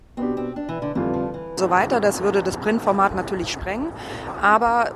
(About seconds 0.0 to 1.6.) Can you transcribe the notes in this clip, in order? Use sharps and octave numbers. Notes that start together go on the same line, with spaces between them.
B2 B3 C4 D4 G4
C4
D4
E3
D3
F2 D3 E3 G3 D4 F4
F3
E3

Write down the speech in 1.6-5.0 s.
so weiter? Das würde das Printformat natürlich sprengen. Aber